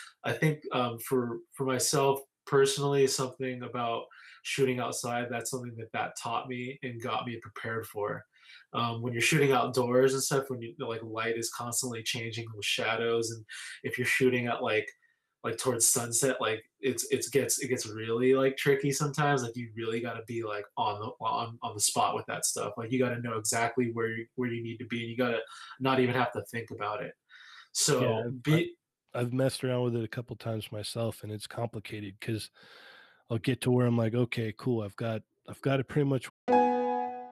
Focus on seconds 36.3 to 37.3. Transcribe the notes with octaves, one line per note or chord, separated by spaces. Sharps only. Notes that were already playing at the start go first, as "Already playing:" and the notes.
B3 G#5